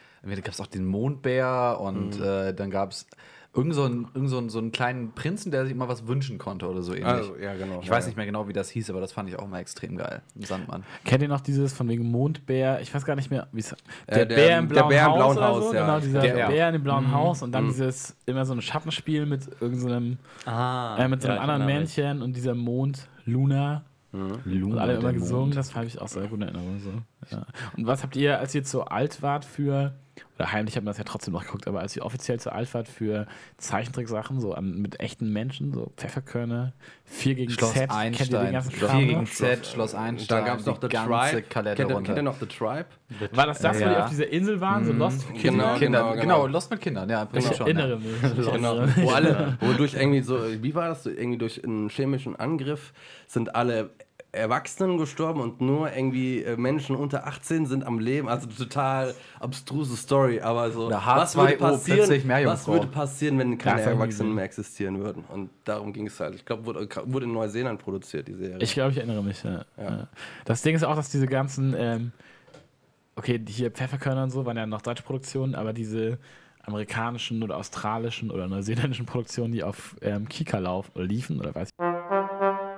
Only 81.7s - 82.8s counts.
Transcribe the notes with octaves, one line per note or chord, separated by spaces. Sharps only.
F3
G3
G3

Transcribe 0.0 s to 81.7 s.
da gab es auch den Mondbär und äh, dann gab es irgend so einen, irgend so, einen, so einen kleinen Prinzen, der sich immer was wünschen konnte oder so ähnlich. Also, ja, genau. Ich Ja, weiß ja. nicht mehr genau, wie das hieß, aber das fand ich auch mal extrem geil. Im Sandmann. Kennt ihr noch dieses von wegen Mondbär? Ich weiß gar nicht mehr, wie es Äh, Der, der- Bär im der blauen Bär im Haus. blauen oder Haus, so. ja. Genau, dieser Der. Bär in dem blauen Haus und dann dieses immer so ein Schattenspiel mit irgendeinem Ah, äh, mit so einem anderen. Männchen und dieser Mond Luna. Luna, Und alle immer der gesungen, Mond. das habe ich auch sehr gut in Erinnerung. So. Ja. Und was habt ihr, als ihr zu alt wart für, oder heimlich hat man das ja trotzdem noch geguckt, aber als ihr offiziell zu alt wart für Zeichentricksachen, so an, mit echten Menschen, so Pfefferkörner, 4 gegen Schloss Z, kennt ihr den Einstein. ganzen 4 Kram gegen? Z, Schloss Einstein. Da gab es noch die The ganze Tribe. Kennt ihr, kennt ihr noch The Tribe? War das das, wo die Ja. auf dieser Insel waren, so Lost for Kinder? Genau, Kinder, genau, genau, genau. Lost mit Kindern, ja, Ich schon. erinnere ja. mich. Ich Genau. Wo alle, wo durch irgendwie so, wie war das? Irgendwie durch einen chemischen Angriff sind alle Erwachsenen gestorben und nur irgendwie äh, Menschen unter 18 sind am Leben. Also total abstruse Story, aber so. Was H2O, würde passieren, was würde passieren, wenn keine Erwachsenen mehr existieren würden? Und darum ging es halt. Ich glaube, wurde, wurde in Neuseeland produziert, die Serie. Ich glaube, ich erinnere mich. Ja. Ja. Das Ding ist auch, dass diese ganzen, ähm, okay, hier Pfefferkörner und so waren ja noch deutsche Produktionen, aber diese amerikanischen oder australischen oder neuseeländischen Produktionen, die auf ähm, Kika lauf, oder liefen, oder weiß